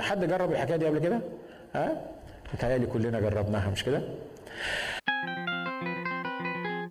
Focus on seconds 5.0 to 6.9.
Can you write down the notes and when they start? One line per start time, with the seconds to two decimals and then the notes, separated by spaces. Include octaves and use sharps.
5.08 C4 G#5
5.23 F3 G5
5.37 F3
5.47 C4 F5
5.66 C4 C5
5.81 F3 B4
5.96 F3
6.05 C5
6.11 C4
6.25 C4 B4
6.40 F3
6.45 B4
6.55 F3
6.65 C4 G#4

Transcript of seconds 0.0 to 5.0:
حد جرب الحكاية دي قبل كده؟ ها؟ متهيألي كلنا جربناها مش كده؟